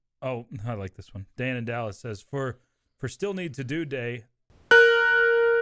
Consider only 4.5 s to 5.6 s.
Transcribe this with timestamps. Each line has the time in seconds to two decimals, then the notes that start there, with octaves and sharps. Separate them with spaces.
4.71 A#4 F#6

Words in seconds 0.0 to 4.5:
oh, I like this one. Dan in Dallas says for for still need to do day.